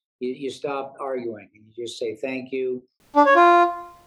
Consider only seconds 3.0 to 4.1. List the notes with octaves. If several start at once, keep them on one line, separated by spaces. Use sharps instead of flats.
D4
C#5
F4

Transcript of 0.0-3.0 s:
you, you stop arguing and you just say, Thank you.